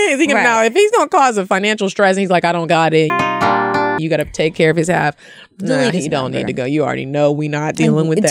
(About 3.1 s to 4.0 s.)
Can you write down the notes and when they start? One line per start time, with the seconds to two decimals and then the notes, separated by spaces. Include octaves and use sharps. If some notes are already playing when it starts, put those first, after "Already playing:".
Already playing: C3 G3 F4
3.19 D#4
3.41 A#2 G3 A#3 D4
3.74 D4